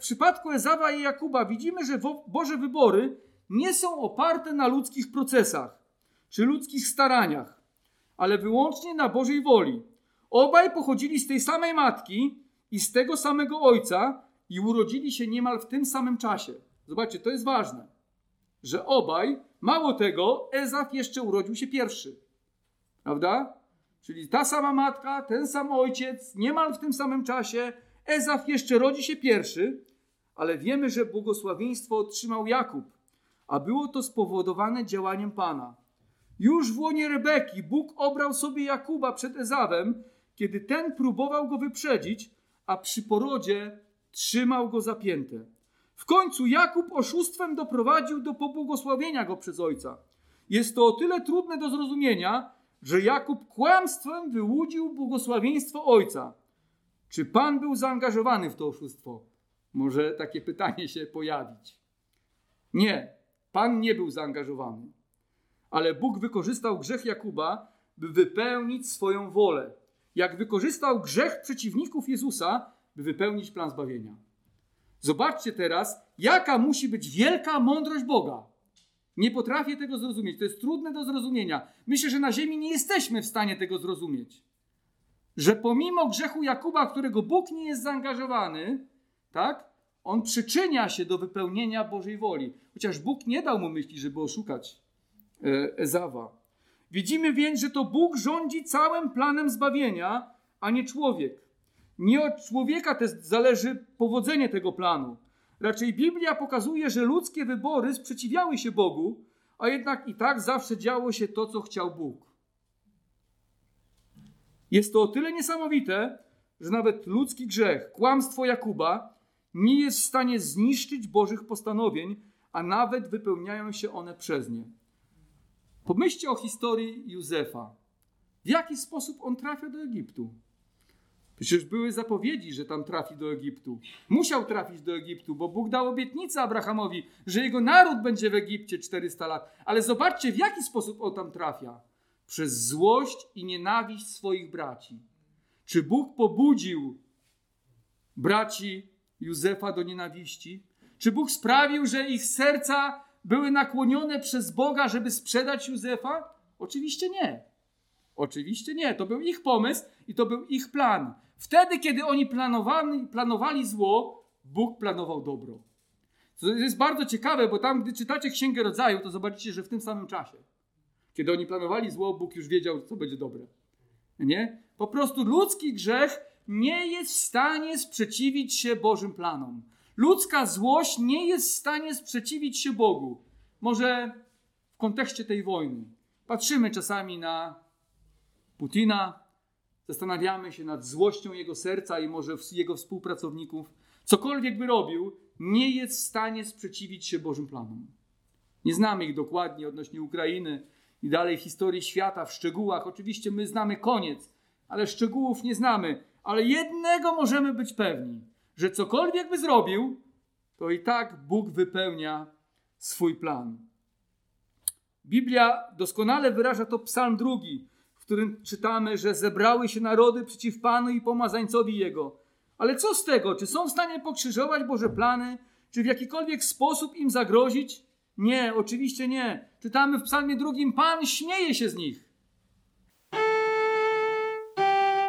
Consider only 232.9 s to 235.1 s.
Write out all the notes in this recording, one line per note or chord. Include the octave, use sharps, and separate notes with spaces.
A4
G4